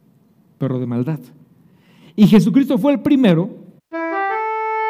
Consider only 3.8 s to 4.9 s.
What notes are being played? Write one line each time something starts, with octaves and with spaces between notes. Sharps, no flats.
E4
G4
A4